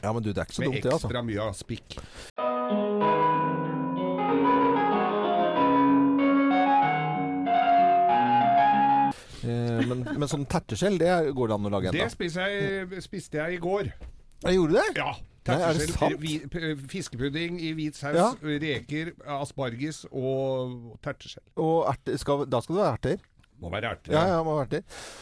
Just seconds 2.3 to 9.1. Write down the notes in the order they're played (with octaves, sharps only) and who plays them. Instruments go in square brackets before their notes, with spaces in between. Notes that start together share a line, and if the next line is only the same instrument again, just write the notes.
[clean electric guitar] B3 D#5
G#3
D#3 B4
F2
F2
F#3
G#4
C#3 A#4
B4
F2 A#4
G#4
G#3 F#4
D#4
F3 F4
D#4
C#3 B4
F#2
C#4 C#5
C#5
F#3 F#5
G#5
D#3 F#5
F#2
F#2 F5
F#5
F5
F#3
B2 G#5
G#5
C#2 F5
G#5
C#2 G#5
G#5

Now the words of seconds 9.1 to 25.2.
Eh, men, men sånn terteskjell, det går det an å lage Det ennå. spiser jeg, spiste jeg i går. Jeg gjorde det? Ja. Nei, er det Terteskjell, sant? p- fiskepudding i hvit saus, Ja. reker, asparges og terteskjell. Og erter, skal, da skal det være erter? Må være erter. Ja, ja, må være erter.